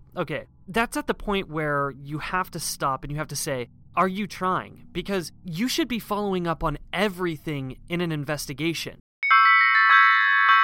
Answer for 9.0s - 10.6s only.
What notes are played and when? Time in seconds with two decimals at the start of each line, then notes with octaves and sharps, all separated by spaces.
9.23 C#7
9.30 C#6 E6 G6 C7
9.46 B6
9.61 A#6
9.75 A6
9.90 C#6 E6 G6 G#6
10.49 C#6 E6 G6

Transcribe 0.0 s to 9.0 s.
Okay. That's at the point where you have to stop and you have to say, are you trying? Because you should be following up on everything in an investigation.